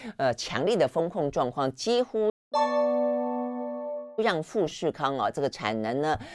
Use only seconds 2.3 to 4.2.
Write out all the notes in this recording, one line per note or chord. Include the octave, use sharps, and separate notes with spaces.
B3 D5 A5 C#6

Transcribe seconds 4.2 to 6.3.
让富士康啊这个产能呢，